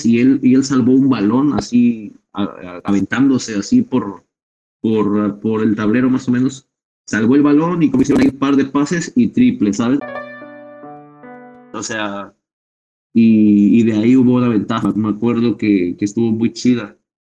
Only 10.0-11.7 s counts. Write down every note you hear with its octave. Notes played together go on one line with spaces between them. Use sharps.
B2 D5
C#5
D5
D4
D3
B3